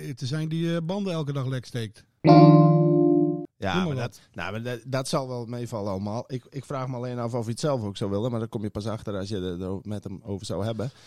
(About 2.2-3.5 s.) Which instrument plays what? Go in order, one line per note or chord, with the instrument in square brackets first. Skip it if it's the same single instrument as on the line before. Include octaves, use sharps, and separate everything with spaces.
[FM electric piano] D#3 F3 D4 F4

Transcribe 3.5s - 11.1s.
Ja, maar dat, nou, maar dat, dat zal wel meevallen allemaal. Ik, ik vraag me alleen af of hij het zelf ook zou willen. Maar daar kom je pas achter als je er met hem over zou hebben.